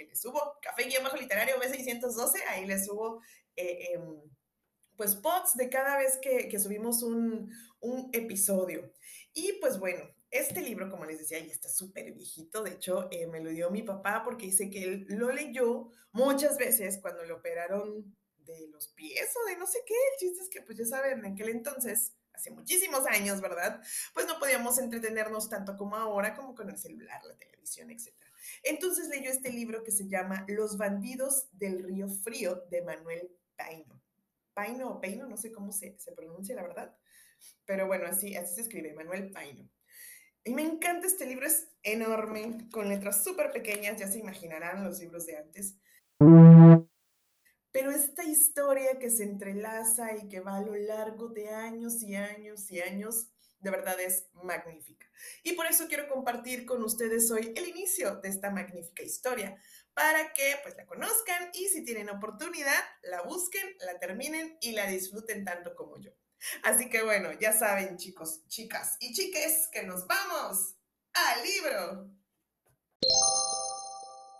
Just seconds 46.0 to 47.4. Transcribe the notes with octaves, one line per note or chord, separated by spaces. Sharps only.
D3
E3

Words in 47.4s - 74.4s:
pero esta historia que se entrelaza y que va a lo largo de años y años y años, de verdad es magnífica. Y por eso quiero compartir con ustedes hoy el inicio de esta magnífica historia, para que pues la conozcan y si tienen oportunidad, la busquen, la terminen y la disfruten tanto como yo. Así que bueno, ya saben chicos, chicas y chiques que nos vamos al libro.